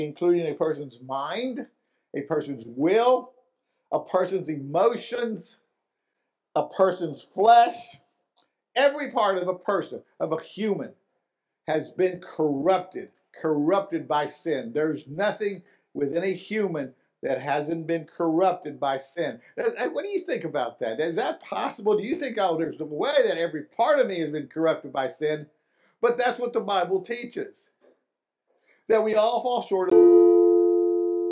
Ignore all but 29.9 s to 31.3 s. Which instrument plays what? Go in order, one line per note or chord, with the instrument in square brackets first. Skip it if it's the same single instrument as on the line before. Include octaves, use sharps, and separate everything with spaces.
[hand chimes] F4 A4